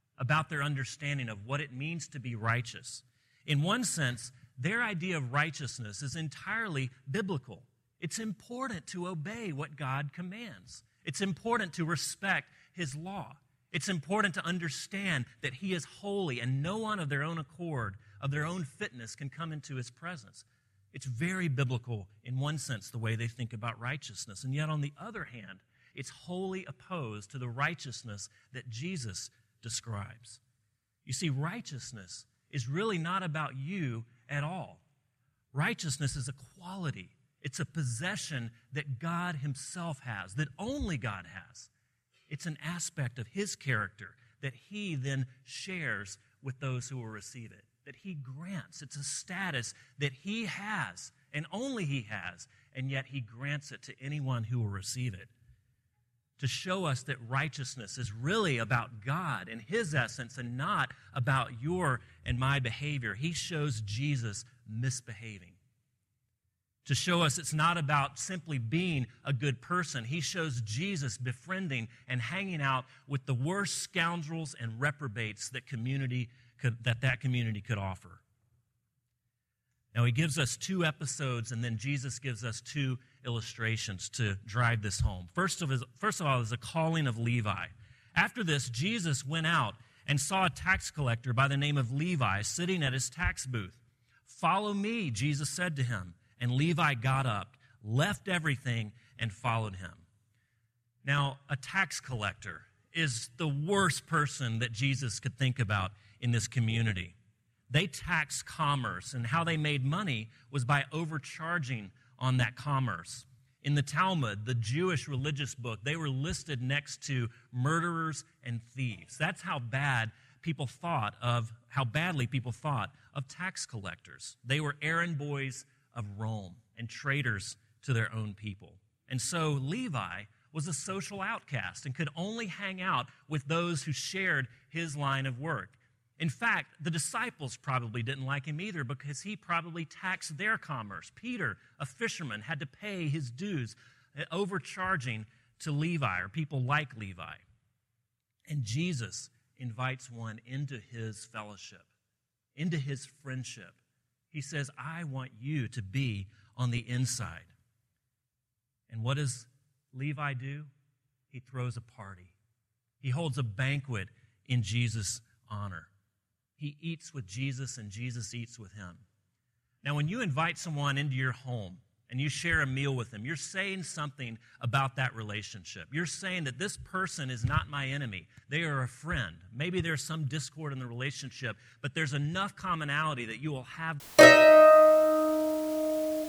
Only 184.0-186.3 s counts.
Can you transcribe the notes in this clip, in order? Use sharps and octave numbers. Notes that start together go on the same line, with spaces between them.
D#4 D#5 E5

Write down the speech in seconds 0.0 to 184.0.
about their understanding of what it means to be righteous. In one sense, their idea of righteousness is entirely biblical. It's important to obey what God commands. It's important to respect His law. It's important to understand that He is holy and no one of their own accord, of their own fitness, can come into His presence. It's very biblical in one sense, the way they think about righteousness. And yet, on the other hand, it's wholly opposed to the righteousness that Jesus describes. You see, righteousness is really not about you at all. Righteousness is a quality, it's a possession that God Himself has, that only God has. It's an aspect of his character that he then shares with those who will receive it, that he grants. It's a status that he has, and only he has, and yet he grants it to anyone who will receive it. To show us that righteousness is really about God and his essence and not about your and my behavior. He shows Jesus misbehaving to show us it's not about simply being a good person. He shows Jesus befriending and hanging out with the worst scoundrels and reprobates that community could, that that community could offer. Now he gives us two episodes and then Jesus gives us two illustrations to drive this home. First of, his, first of all is a calling of Levi. After this, Jesus went out and saw a tax collector by the name of Levi sitting at his tax booth. Follow me, Jesus said to him. And Levi got up, left everything, and followed him. Now, a tax collector is the worst person that Jesus could think about in this community. They taxed commerce, and how they made money was by overcharging on that commerce. In the Talmud, the Jewish religious book, they were listed next to murderers and thieves. That's how bad people thought of, how badly people thought of tax collectors. They were errand boys of Rome and traitors to their own people. And so Levi was a social outcast and could only hang out with those who shared his line of work. In fact, the disciples probably didn't like him either because he probably taxed their commerce. Peter, a fisherman, had to pay his dues, uh, overcharging to Levi or people like Levi. And Jesus invites one into his fellowship, into his friendship. He says, I want you to be on the inside. And what does Levi do? He throws a party. He holds a banquet in Jesus' honor. He eats with Jesus and Jesus eats with him. Now, when you invite someone into your home and you share a meal with them, you're saying something about that relationship. You're saying that this person is not my enemy. They are a friend. Maybe there's some discord in the relationship, but there's enough commonality that you will have